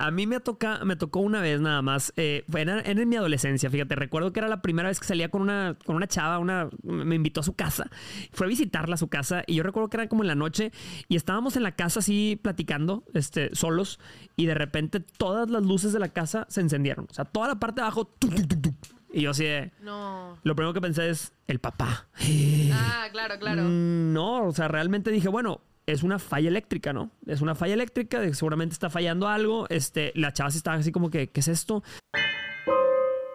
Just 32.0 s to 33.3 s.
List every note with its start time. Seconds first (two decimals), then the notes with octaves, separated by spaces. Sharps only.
32.14 G6 A6 B6 C7 D#7 F#7
32.67 C5 C#5 C6 D#6